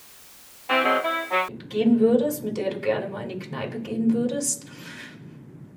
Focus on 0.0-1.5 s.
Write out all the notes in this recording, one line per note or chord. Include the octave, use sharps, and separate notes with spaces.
E3 C4
B2 E3 F#3 G#3 C4
E4
F#3